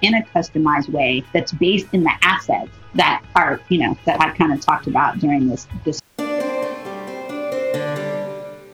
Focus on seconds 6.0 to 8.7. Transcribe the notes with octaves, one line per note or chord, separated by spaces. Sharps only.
D4 D5
C4 C5
A3 A4
G3 G4
C4 C5
D4 D5
C4 C5
D3 D4
G3 G4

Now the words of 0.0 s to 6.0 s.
in a customized way that's based in the assets that are, you know, that I kind of talked about during this this